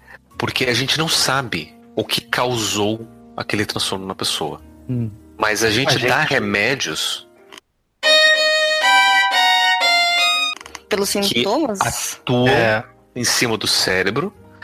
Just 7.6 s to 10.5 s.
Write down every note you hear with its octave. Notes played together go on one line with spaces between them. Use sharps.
D#5 A#6
D#5
G5 B5
F#5 A#5
F5
D#6